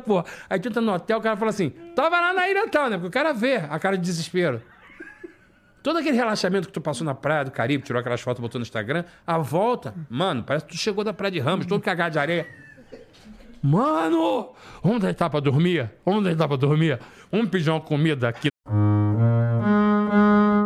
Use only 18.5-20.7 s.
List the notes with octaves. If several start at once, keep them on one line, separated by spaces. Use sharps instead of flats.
G#2
A#2
G#3
G#3